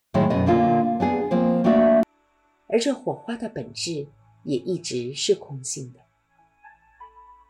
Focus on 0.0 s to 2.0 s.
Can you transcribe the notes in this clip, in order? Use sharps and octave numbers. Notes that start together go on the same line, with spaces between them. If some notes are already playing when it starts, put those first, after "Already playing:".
A2 D#3 F#3 G#3 D#4 E4
F#2 B2 B3 D#5
A#2 D3 A#3 F4
B3 D4 G#4
F3 A#3 C4
A3 A#3 D4 F#4 D5 E5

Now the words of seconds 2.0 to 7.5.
而这火花的本质也一直是空性的。